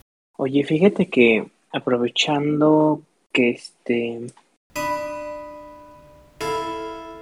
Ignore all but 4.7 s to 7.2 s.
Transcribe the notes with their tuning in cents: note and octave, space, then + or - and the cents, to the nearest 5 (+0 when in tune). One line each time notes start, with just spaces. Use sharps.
D4 +25 B5 +0 D#6 +0
E4 +0 A4 +0 F5 +0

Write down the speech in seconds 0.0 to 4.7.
Oye, fíjate que aprovechando que este